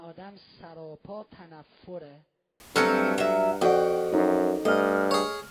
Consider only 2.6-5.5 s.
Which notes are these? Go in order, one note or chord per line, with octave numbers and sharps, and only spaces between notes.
G2 F#3 A3 C4 A4 F6 F#6 C#7
F#3 E5
F2 F#4 D5 F#5 G5
F#2 D#4
G2 A3 D#5 F6
G#4 C#5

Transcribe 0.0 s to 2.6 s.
آدم سراپا تنفره.